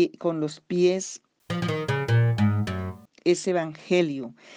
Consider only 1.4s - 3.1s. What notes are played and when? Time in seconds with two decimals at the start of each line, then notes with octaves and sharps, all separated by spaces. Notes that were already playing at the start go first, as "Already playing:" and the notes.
1.50 F3
1.62 F3
1.68 D#3
1.88 C#3
2.08 A#2
2.38 G#2
2.67 F#2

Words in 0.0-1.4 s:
con los pies